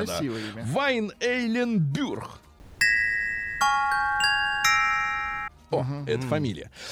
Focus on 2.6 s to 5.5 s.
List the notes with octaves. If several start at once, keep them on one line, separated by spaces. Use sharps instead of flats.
G#6 A#6 B6 E7
G#5 C#6 F6
G6
G#6 F7
E6 A#6 C7 D7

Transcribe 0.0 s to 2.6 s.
Красивое имя. Вайн Эйленбюрг.